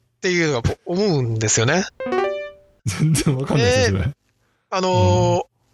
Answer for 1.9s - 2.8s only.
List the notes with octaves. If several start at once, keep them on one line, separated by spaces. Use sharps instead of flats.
C5
B3
F#4
G4
D5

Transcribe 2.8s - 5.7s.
全然わかんないですね。あのーうん、や